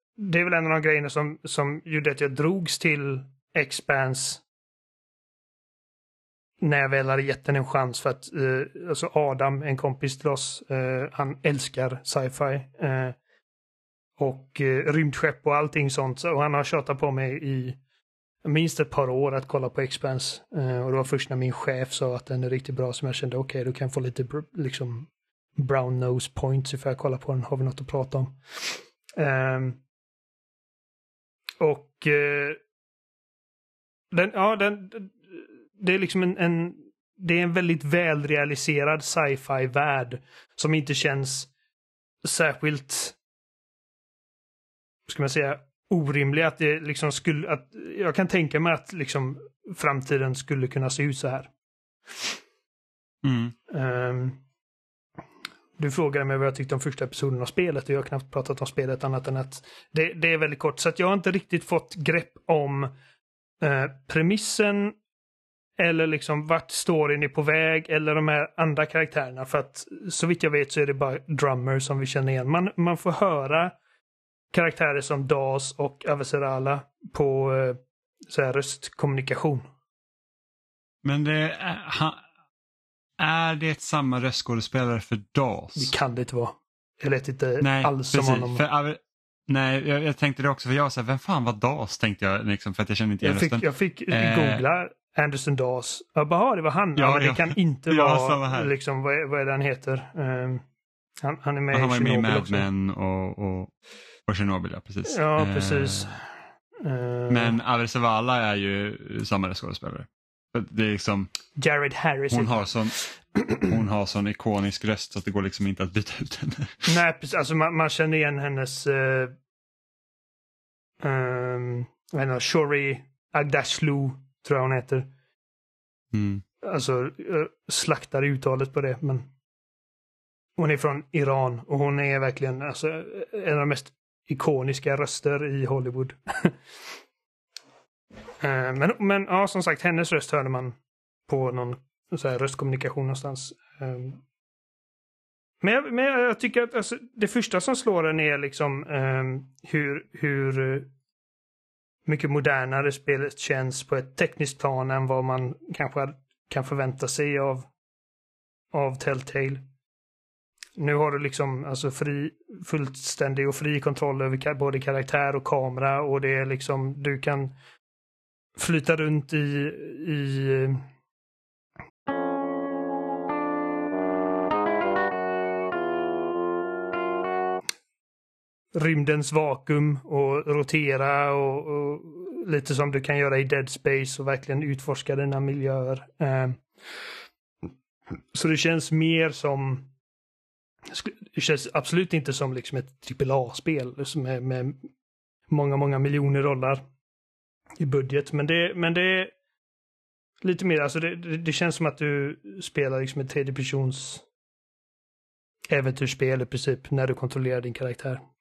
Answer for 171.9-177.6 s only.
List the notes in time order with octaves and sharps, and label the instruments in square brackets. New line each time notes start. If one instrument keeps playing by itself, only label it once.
[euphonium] F2 [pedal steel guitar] C#4
[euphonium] F2
F2
[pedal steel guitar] D4
[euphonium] F#2
[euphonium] G#2 [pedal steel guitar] D#4
[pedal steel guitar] E4
[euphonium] G2 [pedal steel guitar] F4
[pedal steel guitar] F#4
[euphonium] F#2 [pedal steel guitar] F#4
[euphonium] E2 [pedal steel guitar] F4
[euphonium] F2
F#2
[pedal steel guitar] F4
F#4